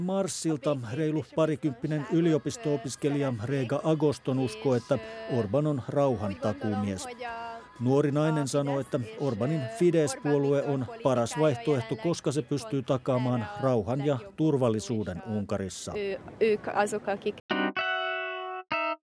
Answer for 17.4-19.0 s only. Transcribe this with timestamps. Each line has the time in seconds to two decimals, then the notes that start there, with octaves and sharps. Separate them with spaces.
17.51 G3 C4 D4 D#4 F#4
17.77 F#4 E5 F#5
18.72 D#4 E5